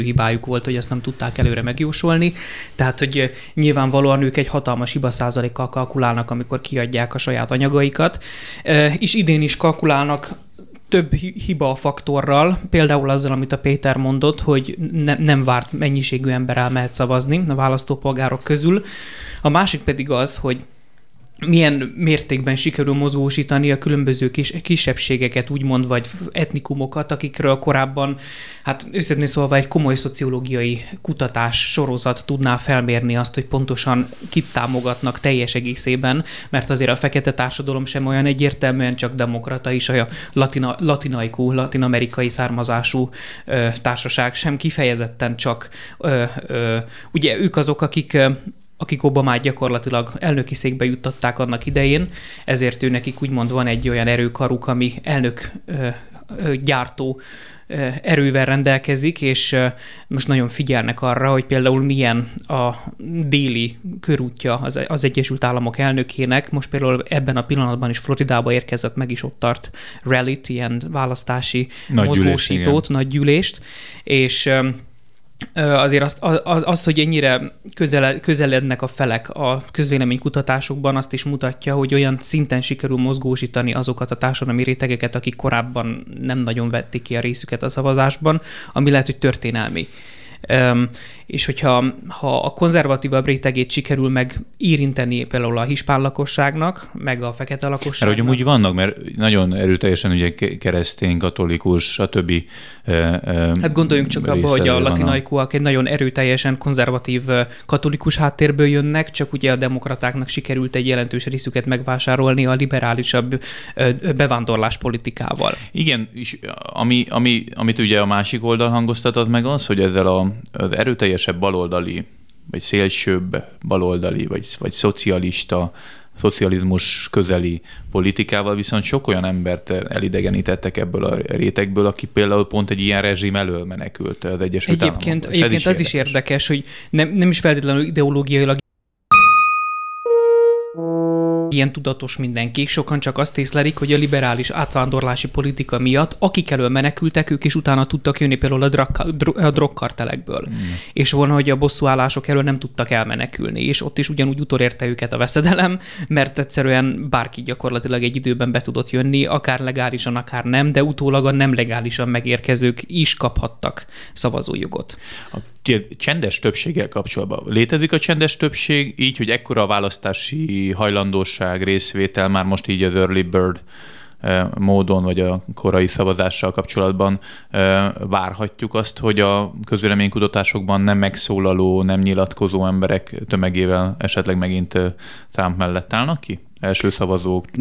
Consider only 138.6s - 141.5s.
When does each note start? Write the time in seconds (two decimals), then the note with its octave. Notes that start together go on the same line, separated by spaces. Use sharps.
139.11 D#6 D#7
140.06 A#4
140.77 E3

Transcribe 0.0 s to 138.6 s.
hibájuk volt, hogy ezt nem tudták előre megjósolni. Tehát, hogy nyilvánvalóan ők egy hatalmas hiba százalékkal kalkulálnak, amikor kiadják a saját anyagaikat. És idén is kalkulálnak több hiba faktorral, például azzal, amit a Péter mondott, hogy ne, nem várt mennyiségű ember elmehet szavazni a választópolgárok közül. A másik pedig az, hogy milyen mértékben sikerül mozgósítani a különböző kis, kisebbségeket, úgymond, vagy etnikumokat, akikről korábban, hát őszintén szólva egy komoly szociológiai kutatás sorozat tudná felmérni azt, hogy pontosan kit támogatnak teljes egészében, mert azért a fekete társadalom sem olyan egyértelműen csak demokrata is, a latina, latinaikú, latinamerikai származású ö, társaság sem kifejezetten csak, ö, ö, ugye ők azok, akik akik Obamát gyakorlatilag elnöki székbe juttatták annak idején, ezért ő nekik úgymond van egy olyan erőkaruk, ami elnök ö, ö, gyártó erővel rendelkezik, és most nagyon figyelnek arra, hogy például milyen a déli körútja az, az Egyesült Államok elnökének. Most például ebben a pillanatban is Floridába érkezett, meg is ott tart rallyt, ilyen választási nagy mozgósítót, gyűlés, nagy gyűlést, és azért az, az, az, hogy ennyire közele, közelednek a felek a közvéleménykutatásokban, azt is mutatja, hogy olyan szinten sikerül mozgósítani azokat a társadalmi rétegeket, akik korábban nem nagyon vették ki a részüket a szavazásban, ami lehet, hogy történelmi. És hogyha ha a konzervatívabb rétegét sikerül meg érinteni például a hispán lakosságnak, meg a fekete lakosságnak. Mert hogy úgy vannak, mert nagyon erőteljesen ugye keresztény, katolikus, stb. Hát gondoljunk csak abba, hogy a latinaikúak egy nagyon erőteljesen konzervatív katolikus háttérből jönnek, csak ugye a demokratáknak sikerült egy jelentős részüket megvásárolni a liberálisabb bevándorlás politikával. Igen, és ami, ami, amit ugye a másik oldal hangoztatott meg az, hogy ezzel a, az erőteljesebb baloldali, vagy szélsőbb baloldali, vagy, vagy szocialista szocializmus közeli politikával, viszont sok olyan embert elidegenítettek ebből a rétegből, aki például pont egy ilyen rezsim elől menekült az Egyesült Egyébként, egyébként is az érdekes. is érdekes, hogy nem, nem is feltétlenül ideológiailag